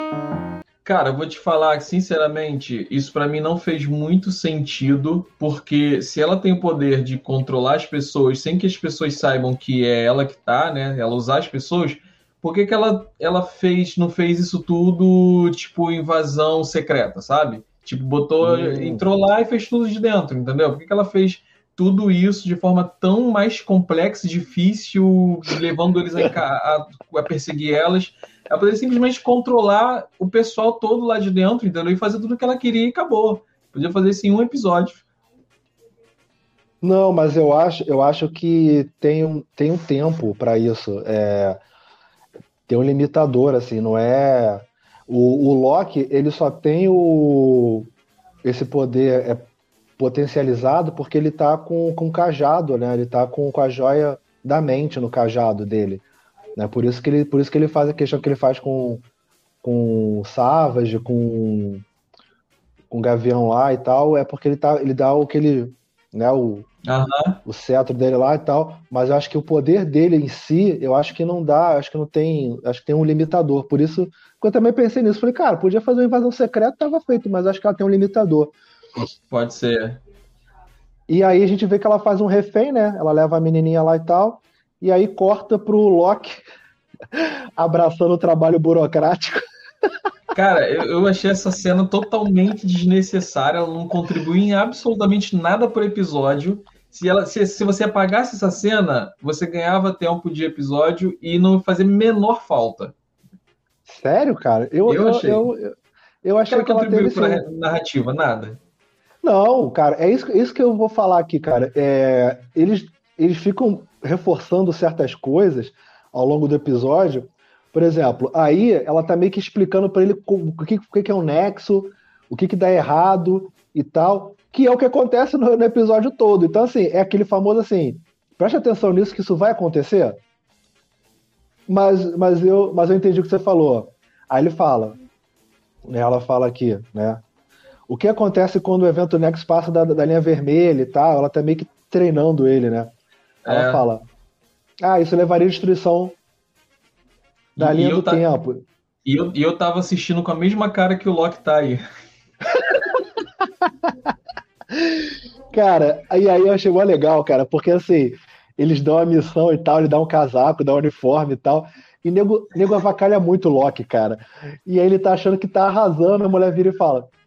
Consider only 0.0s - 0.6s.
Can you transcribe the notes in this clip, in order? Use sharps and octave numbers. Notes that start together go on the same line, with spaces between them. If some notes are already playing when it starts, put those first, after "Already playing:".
Already playing: D#4
D3
F2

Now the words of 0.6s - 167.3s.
Cara, eu vou te falar sinceramente, isso para mim não fez muito sentido, porque se ela tem o poder de controlar as pessoas sem que as pessoas saibam que é ela que tá, né? Ela usar as pessoas, por que, que ela, ela fez, não fez isso tudo, tipo, invasão secreta, sabe? Tipo, botou, hum. entrou lá e fez tudo de dentro, entendeu? Por que, que ela fez tudo isso de forma tão mais complexa e difícil, levando eles a, a, a, perseguir elas? Ela poderia simplesmente controlar o pessoal todo lá de dentro, entendeu? E fazer tudo o que ela queria e acabou. Podia fazer isso em um episódio. Não, mas eu acho, eu acho que tem um, tem um tempo para isso. É, tem um limitador, assim, não é. O, o Loki, ele só tem o esse poder é potencializado porque ele tá com, com o cajado, né? Ele tá com, com a joia da mente no cajado dele. Né? Por, isso que ele, por isso que ele faz a questão que ele faz com, com Savage, com, com Gavião lá e tal, é porque ele, tá, ele dá o que ele. Né, o, uhum. o cetro dele lá e tal, mas eu acho que o poder dele em si, eu acho que não dá, acho que não tem, acho que tem um limitador. Por isso, eu também pensei nisso, falei, cara, podia fazer uma invasão secreta, tava feito, mas acho que ela tem um limitador. Pode ser. E aí a gente vê que ela faz um refém, né? Ela leva a menininha lá e tal, e aí corta pro Loki abraçando o trabalho burocrático. Cara, eu, eu, achei essa cena totalmente desnecessária, ela não contribui em absolutamente nada pro episódio. Se, ela, se, se você apagasse essa cena, você ganhava tempo de episódio e não fazia menor falta. Sério, cara? Eu, eu, achei. Eu, eu, eu achei que ela teve pra narrativa, nada. Não, cara, é isso, isso que eu vou falar aqui, cara. É, eles, eles ficam reforçando certas coisas ao longo do episódio. Por exemplo, aí ela tá meio que explicando para ele o que, o que é um nexo, o que, que dá errado e tal que é o que acontece no, no, episódio todo. Então, assim, é aquele famoso assim, preste atenção nisso que isso vai acontecer. Mas, mas, eu, mas eu entendi o que você falou. Aí ele fala, né, ela fala aqui, né? O que acontece quando o evento Nex passa da, da linha vermelha e tal? Ela tá meio que treinando ele, né? Ela é. fala, ah, isso levaria à destruição Da linha do tá... tempo. E eu, e eu tava assistindo com a mesma cara que o Loki tá aí. cara, e aí eu achei mó legal, cara, porque assim, eles dão a missão e tal, ele dá um casaco, dá um uniforme e tal. E nego, nego avacalha muito o Loki, cara. E aí ele tá achando que tá arrasando, a mulher vira e fala: